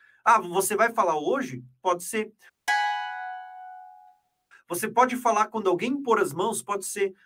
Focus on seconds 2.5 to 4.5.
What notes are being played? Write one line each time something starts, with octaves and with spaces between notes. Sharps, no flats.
F#5 G#5 B5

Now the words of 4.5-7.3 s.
Você pode falar quando alguém pôr as mãos, pode ser.